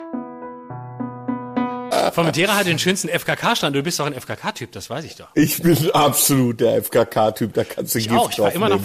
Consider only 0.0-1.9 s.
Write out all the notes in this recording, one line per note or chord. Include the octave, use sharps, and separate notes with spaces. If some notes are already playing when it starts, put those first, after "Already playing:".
Already playing: E4
B3
B4
B2
B3
B3
B3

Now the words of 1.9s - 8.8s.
Formentera hat den schönsten FKK-Stand. Du bist doch ein FKK-Typ, das weiß ich doch. Ich bin absolut der FKK-Typ, da kannst du Ich Gift auch. Ich war immer nach drauflegen.